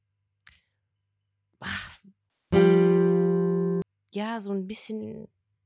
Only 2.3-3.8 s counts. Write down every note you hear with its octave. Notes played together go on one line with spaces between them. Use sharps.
F3 G3 F4 G4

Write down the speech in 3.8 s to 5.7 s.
ja, so ein bisschen